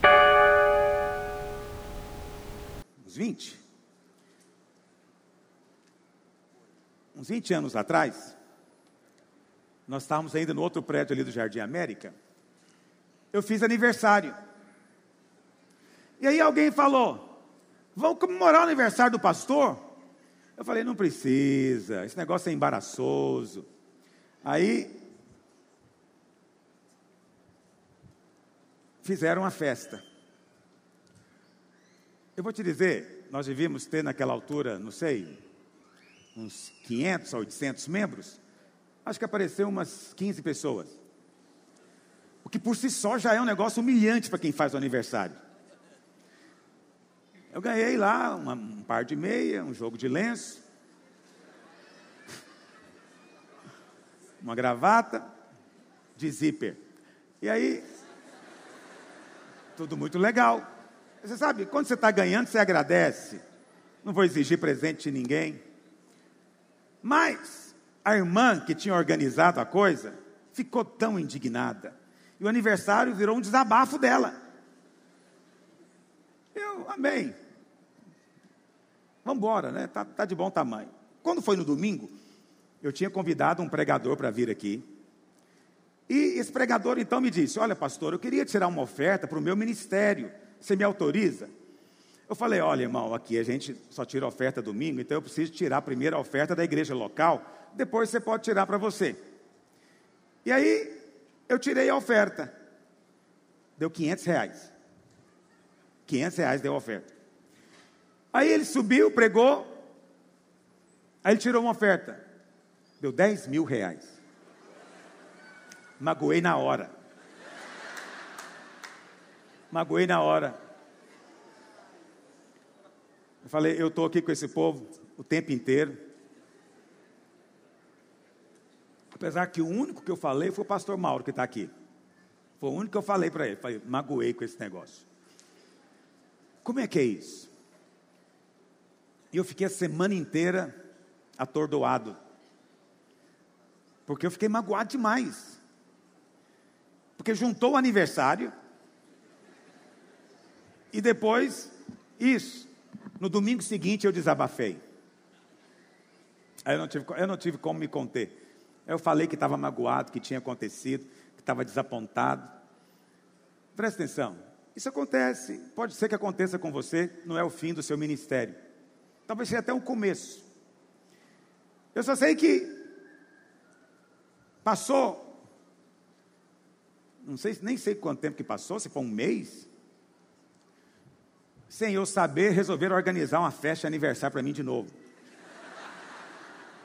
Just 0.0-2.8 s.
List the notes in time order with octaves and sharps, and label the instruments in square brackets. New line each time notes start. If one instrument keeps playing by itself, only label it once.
[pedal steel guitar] G#4 D5 F#5 G#5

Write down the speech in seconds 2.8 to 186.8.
uns 20. Uns 20 anos atrás, nós estávamos ainda no outro prédio ali do Jardim América, eu fiz aniversário. E aí alguém falou: vamos comemorar o aniversário do pastor? Eu falei: não precisa, esse negócio é embaraçoso. Aí fizeram uma festa. Eu vou te dizer, nós devíamos ter naquela altura, não sei, uns 500 a 800 membros. Acho que apareceu umas 15 pessoas. O que por si só já é um negócio humilhante para quem faz o aniversário. Eu ganhei lá uma, um par de meia, um jogo de lenço, uma gravata de zíper. E aí, tudo muito legal. Você sabe, quando você está ganhando, você agradece. Não vou exigir presente de ninguém. Mas a irmã que tinha organizado a coisa ficou tão indignada. E o aniversário virou um desabafo dela. Eu, amém. Vamos embora, né? Tá, tá de bom tamanho. Quando foi no domingo, eu tinha convidado um pregador para vir aqui. E esse pregador então me disse: Olha, pastor, eu queria tirar uma oferta para o meu ministério. Você me autoriza? Eu falei: Olha, irmão, aqui a gente só tira oferta domingo, então eu preciso tirar a oferta da igreja local, depois você pode tirar para você. E aí eu tirei a oferta, deu 500 reais. 500 reais deu a oferta. Aí ele subiu, pregou, aí ele tirou uma oferta, deu 10 mil reais. Magoei na hora magoei na hora. Eu falei, eu estou aqui com esse povo o tempo inteiro. Apesar que o único que eu falei foi o pastor Mauro que está aqui. Foi o único que eu falei para ele. Falei, magoei com esse negócio. Como é que é isso? E eu fiquei a semana inteira atordoado. Porque eu fiquei magoado demais. Porque juntou o aniversário, e depois, isso. No domingo seguinte eu desabafei. Aí eu não tive, eu não tive como me conter. Eu falei que estava magoado, que tinha acontecido, que estava desapontado. Presta atenção. Isso acontece, pode ser que aconteça com você, não é o fim do seu ministério. Talvez seja até o começo. Eu só sei que passou, não sei, nem sei quanto tempo que passou, se foi um mês, sem eu saber, resolveram organizar uma festa de aniversário para mim de novo.